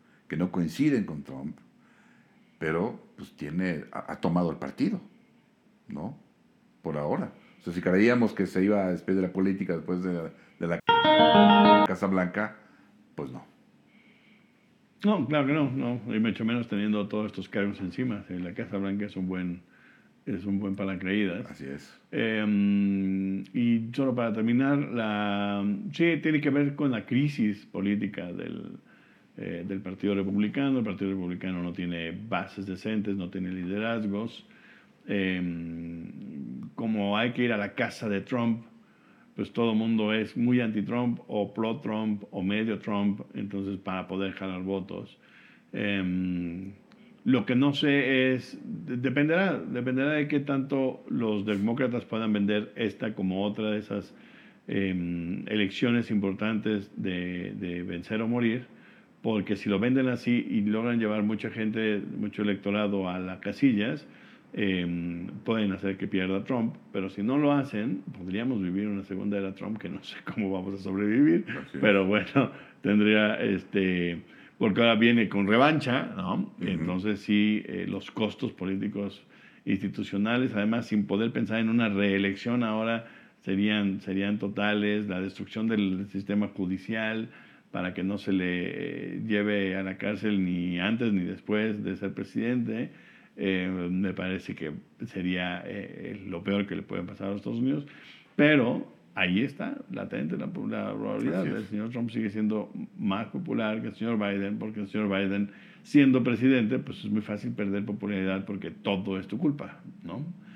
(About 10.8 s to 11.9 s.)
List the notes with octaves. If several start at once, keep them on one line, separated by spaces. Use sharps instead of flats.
A#4
D#4
A#3
G#3
A#4
D#4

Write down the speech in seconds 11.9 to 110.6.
Casa Blanca, pues no. No, claro que no, no, y mucho menos teniendo todos estos cargos encima. La Casa Blanca es un buen, es un buen paracaídas. Así es. Em, y solo para terminar, la, sí, tiene que ver con la crisis política del, eh, del Partido Republicano. El Partido Republicano no tiene bases decentes, no tiene liderazgos. Em, como hay que ir a la casa de Trump, pues todo el mundo es muy anti-Trump o pro-Trump o medio Trump, entonces para poder jalar votos. Em, lo que no sé es, dependerá, dependerá de qué tanto los demócratas puedan vender esta como otra de esas em, elecciones importantes de, de, vencer o morir, porque si lo venden así y logran llevar mucha gente, mucho electorado a las casillas, eh, pueden hacer que pierda Trump, pero si no lo hacen, podríamos vivir una segunda era Trump que no sé cómo vamos a sobrevivir, pero bueno, tendría este, porque ahora viene con revancha, ¿no? Entonces sí, eh, los costos políticos institucionales, además sin poder pensar en una reelección ahora serían, serían totales, la destrucción del sistema judicial para que no se le lleve a la cárcel ni antes ni después de ser presidente eh, me parece que sería eh, lo peor que le puede pasar a los Estados Unidos. Pero ahí está, latente la, probabilidad. El señor Trump sigue siendo más popular que el señor Biden, porque el señor Biden, siendo presidente, pues es muy fácil perder popularidad porque todo es tu culpa, ¿no?